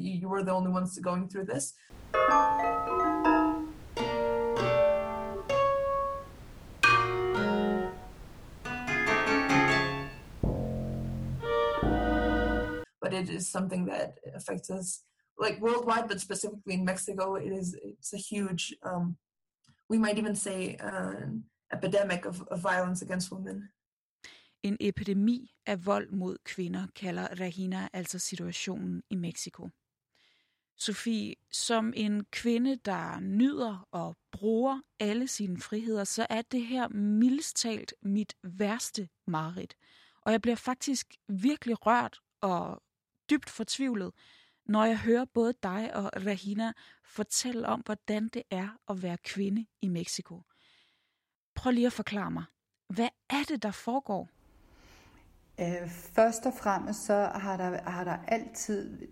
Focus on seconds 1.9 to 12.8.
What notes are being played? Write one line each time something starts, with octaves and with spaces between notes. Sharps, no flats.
G4 A4 A#4 C5 D#5
C#4 B4 D#5 A5 D6
A#4 F5
F#4 A#4
D#4 F5
D#4 A#4 B4 E5 A#5 B5
A#3 D4 A#4
A3 D4 G4
C#5
A#2 A#3 F#4 D6 G6 D#7
F#3 G#3 A#4
B3
F4 G#4
A3 C4 D#4 G4
C#4 G4 A4
C#3 F3 C4 G#4 F#5
C#5 E5 A5
F1
A#4 D5
A1 G2 D#4 B4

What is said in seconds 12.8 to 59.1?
but it is something that affects us like worldwide, but specifically in Mexico, it is it's a huge. Um, we might even say an epidemic of, of violence against women. En epidemi af vold mod kvinder kalder Rahina altså situationen i Mexico. Sofie, som en kvinde, der nyder og bruger alle sine friheder, så er det her mildstalt mit værste mareridt. Og jeg bliver faktisk virkelig rørt og dybt fortvivlet, når jeg hører både dig og Rahina fortælle om, hvordan det er at være kvinde i Mexico. Prøv lige at forklare mig, hvad er det, der foregår? Øh, først og fremmest så har der, har der altid,